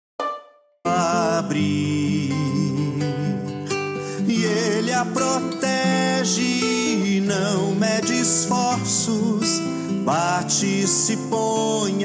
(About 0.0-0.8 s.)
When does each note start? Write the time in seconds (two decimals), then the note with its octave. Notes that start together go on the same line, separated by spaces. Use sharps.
0.20 D5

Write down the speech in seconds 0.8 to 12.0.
a abrir. E ele a protege, não mede esforços, bate se põe